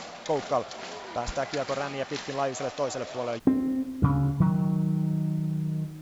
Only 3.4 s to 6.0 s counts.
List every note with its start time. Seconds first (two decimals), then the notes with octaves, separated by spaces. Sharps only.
3.47 C4
4.02 D2 C#3
4.40 D#3 F#3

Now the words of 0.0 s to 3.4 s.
Koukkala Päästää kiekko ränniä pitkin laajuiselle toiselle puolelle.